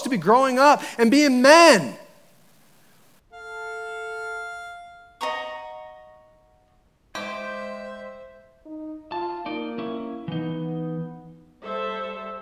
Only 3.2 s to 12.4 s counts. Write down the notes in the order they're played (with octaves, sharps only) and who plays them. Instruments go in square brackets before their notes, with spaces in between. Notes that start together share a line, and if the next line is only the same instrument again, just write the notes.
[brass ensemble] A4 [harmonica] F5
[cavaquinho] D#5 F#5 A#5 C#6
[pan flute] G#3 [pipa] G4 [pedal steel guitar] C5 [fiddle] E5
[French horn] D#4
[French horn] F4 [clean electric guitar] A5
[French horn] A#3 [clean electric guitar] D#4 D5
[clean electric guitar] C#4 E4
[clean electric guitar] E3 D#4 [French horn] B3
[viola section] G3 A4 C5 E5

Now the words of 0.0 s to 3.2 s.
to be growing up and being men.